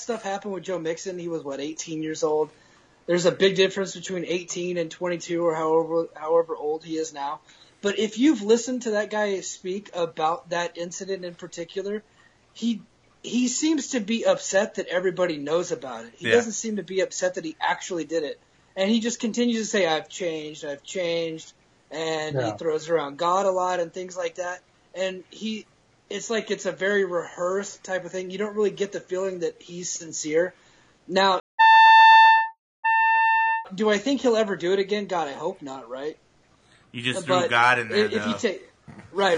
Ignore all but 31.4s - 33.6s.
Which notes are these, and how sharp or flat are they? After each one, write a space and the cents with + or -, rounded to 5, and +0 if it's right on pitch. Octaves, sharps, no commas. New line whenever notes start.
A5 +25
A5 +35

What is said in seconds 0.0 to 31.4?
stuff happened with Joe Mixon, he was what 18 years old. There's a big difference between 18 and 22, or however however old he is now. But if you've listened to that guy speak about that incident in particular, he he seems to be upset that everybody knows about it. He Yeah. doesn't seem to be upset that he actually did it. And he just continues to say, I've changed, I've changed. And he throws around God a lot and things like that. And he, it's like it's a very rehearsed type of thing. You don't really get the feeling that he's sincere. Now,